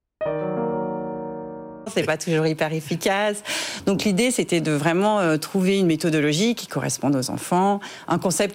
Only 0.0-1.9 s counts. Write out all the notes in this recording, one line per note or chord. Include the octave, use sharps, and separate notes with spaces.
D#5
D#3 D5
F#3
A#3
F#3